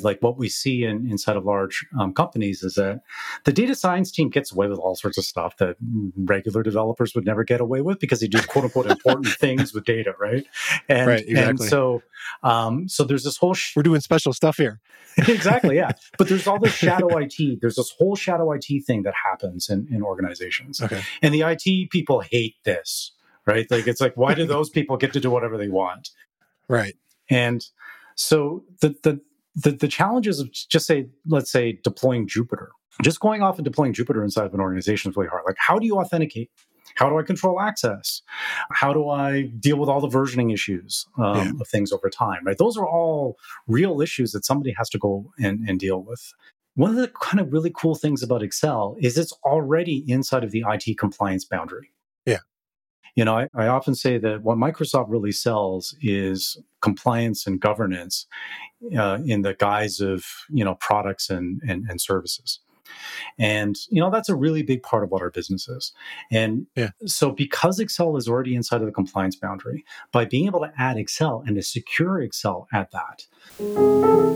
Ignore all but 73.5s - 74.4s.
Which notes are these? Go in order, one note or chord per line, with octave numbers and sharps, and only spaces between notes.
G#3
C3 G#4
C3
A4
E3 G#4
A4